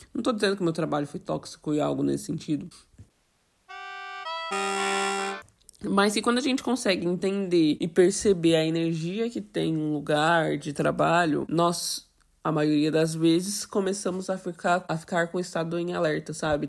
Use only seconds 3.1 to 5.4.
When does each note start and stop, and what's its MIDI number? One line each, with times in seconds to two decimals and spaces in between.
3.70 4.23 67
3.70 4.23 78
4.25 4.49 76
4.25 4.49 83
4.52 5.31 55
4.52 4.70 75
4.77 5.10 65
4.77 5.10 66
4.77 5.10 74
5.18 5.38 57
5.18 5.38 62
5.18 5.38 65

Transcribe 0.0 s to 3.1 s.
Não tô dizendo que meu trabalho foi tóxico e algo nesse sentido.